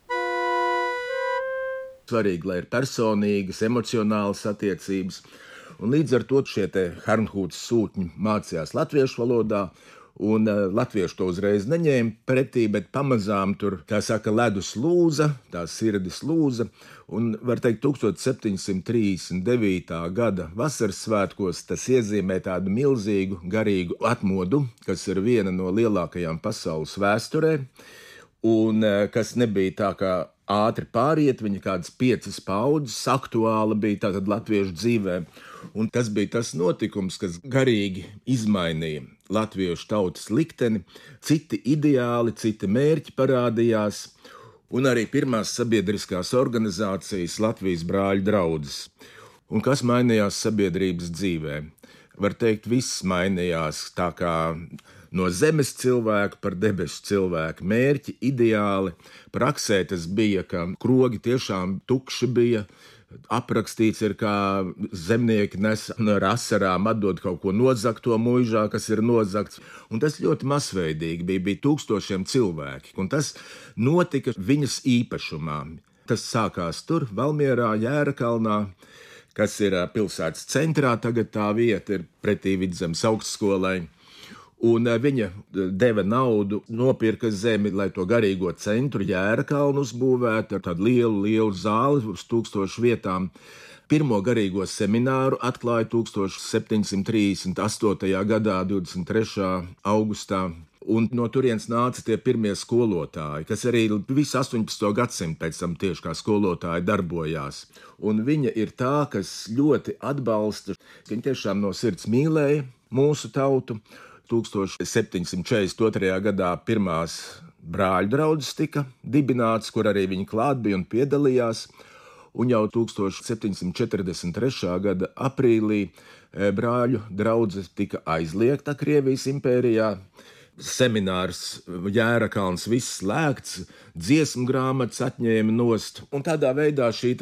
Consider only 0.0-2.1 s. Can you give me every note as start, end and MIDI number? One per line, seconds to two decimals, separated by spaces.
0.10 0.94 65
0.10 1.38 71
0.10 1.38 83
1.08 1.96 72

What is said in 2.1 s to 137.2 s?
svarīgi, lai ir personīgas, emocionālas attiecības. Un līdz ar to šie Hernhūtas sūtņi mācījās latviešu valodā, Un uh, latvieši to uzreiz neņēma pretī, bet pamazām tur, kā saka, ledus lūza, tā sirdis lūza. Un, var teikt, 1739. gada vasaras svētkos tas iezīmē tādu milzīgu garīgu atmodu, kas ir viena no lielākajām pasaules vēsturē, un uh, kas nebija tā kā ātri pāriet, viņa kādas piecas paudzes aktuāla bija tātad latviešu dzīvē. Un tas bija tas notikums, kas garīgi izmainīja latviešu tautas likteni, citi ideāli, citi mērķi parādījās, un arī pirmās sabiedriskās organizācijas Latvijas brāļu draudzes. Un kas mainījās sabiedrības dzīvē? Var teikt, viss mainījās tā kā no zemes cilvēka par debesu cilvēku. Mērķi, ideāli, praksē tas bija, ka krogi tiešām tukši bija. Aprakstīts ir, kā zemnieki nes ar asarām, atdod kaut ko nozagto mūžā, kas ir nozagts. Un tas ļoti masveidīgi bija, bija tūkstošiem cilvēki, un tas notika viņas īpašumā. Tas sākās tur, Valmierā, Jērakalnā kas ir pilsētas centrā. Tagad tā vieta ir pretī vidzemes augstskolai. Un viņa deva naudu, nopirka zemi, lai to garīgo centru, jēra kalnu uzbūvētu ar tādu lielu, lielu zāli uz tūkstošu vietām. Pirmo garīgo semināru atklāja 1738. gadā, 23. augustā. Un no turienes nāca tie pirmie skolotāji, kas arī visu 18. gadsimtu pēc tam tieši kā skolotāji darbojās. Un viņa ir tā, kas ļoti atbalsta, viņa tiešām no sirds mīlēja mūsu tautu. 1742. gadā pirmās brāļu draugs tika dibināts, kur arī viņi klāt bija un piedalījās. Un jau 1743. gada aprīlī eh, brāļu draugs tika aizliegta Krievijas impērijā seminārs, jēra kalns, viss slēgts, dziesmu grāmatas atņēma nost, un tādā veidā šī